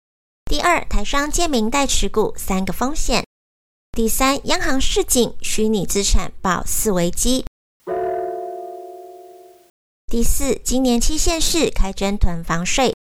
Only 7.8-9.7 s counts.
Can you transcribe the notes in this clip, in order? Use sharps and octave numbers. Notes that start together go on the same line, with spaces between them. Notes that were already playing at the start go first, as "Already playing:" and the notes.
F4 F#4 A4 C#5 E5 F5